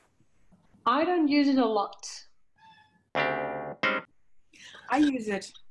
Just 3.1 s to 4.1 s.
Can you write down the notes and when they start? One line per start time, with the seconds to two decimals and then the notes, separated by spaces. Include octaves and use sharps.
3.15 D2 C#3 C4 D4 G4
3.83 G3 G#3 C4 C#4 D#4 C5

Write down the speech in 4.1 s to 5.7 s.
I use it